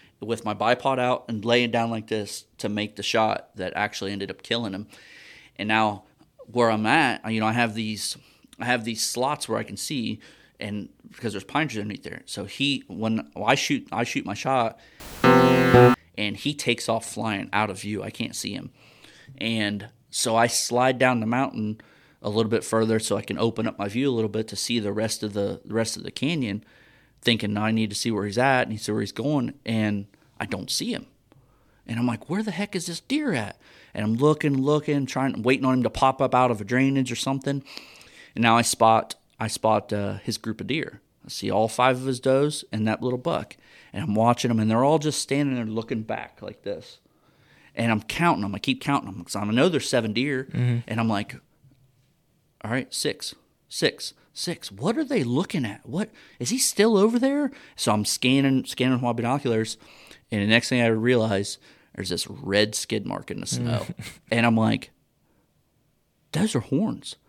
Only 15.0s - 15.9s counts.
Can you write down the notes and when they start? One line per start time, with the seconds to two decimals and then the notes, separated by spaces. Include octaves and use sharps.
15.24 C3 F3 B3
15.74 B2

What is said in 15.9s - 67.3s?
and he takes off flying out of view. I can't see him. And so I slide down the mountain a little bit further so I can open up my view a little bit to see the rest of the, the rest of the canyon, thinking now I need to see where he's at and see where he's going, and I don't see him. And I'm like, where the heck is this deer at? And I'm looking, looking, trying, waiting on him to pop up out of a drainage or something. And now I spot, I spot uh, his group of deer. I see all five of his does and that little buck. And I'm watching them, and they're all just standing there looking back like this. And I'm counting them. I keep counting them because I know there's seven deer. Mm-hmm. And I'm like, all right, six, six, six. What are they looking at? What is he still over there? So I'm scanning, scanning with my binoculars, and the next thing I realize, there's this red skid mark in the snow, mm-hmm. and I'm like, those are horns.